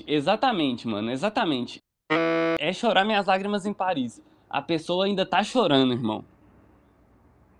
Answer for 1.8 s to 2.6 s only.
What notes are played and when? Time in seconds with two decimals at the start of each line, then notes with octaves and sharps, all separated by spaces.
2.11 D#3
2.16 E3